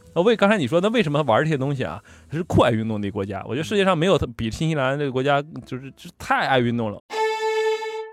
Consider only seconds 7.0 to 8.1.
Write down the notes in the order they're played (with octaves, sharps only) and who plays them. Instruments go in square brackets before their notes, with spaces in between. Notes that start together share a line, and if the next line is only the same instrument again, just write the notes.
[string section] A4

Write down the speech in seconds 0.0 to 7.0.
那，为刚才你说，那为什么玩这些东西啊？它是酷爱运动的国家。我觉得世界上没有它比新西兰这个国家就是就是太爱运动了。